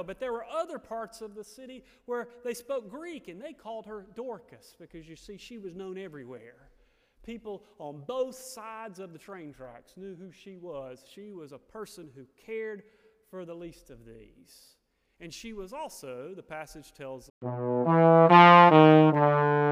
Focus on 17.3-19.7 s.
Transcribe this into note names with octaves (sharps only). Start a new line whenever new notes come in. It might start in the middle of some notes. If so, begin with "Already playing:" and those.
B2
E3
F3
D#3
D3